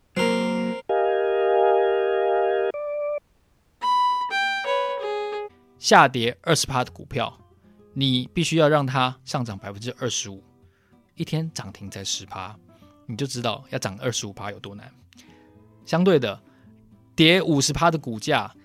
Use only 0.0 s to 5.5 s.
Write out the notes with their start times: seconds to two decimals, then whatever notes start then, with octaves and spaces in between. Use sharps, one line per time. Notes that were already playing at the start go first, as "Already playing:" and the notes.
0.17 F#3 A#3 C4 A#4
0.89 G4 A#4 D#5 F5 G#5
2.74 D5
3.82 B5
4.31 G5
4.65 B4 C#5
4.99 G#4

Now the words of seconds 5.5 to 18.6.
下跌二十趴的股票，你必须要让它上涨百分之二十五，一天涨停在十趴，你就知道要涨二十五趴有多难。相对的，跌五十趴的股价。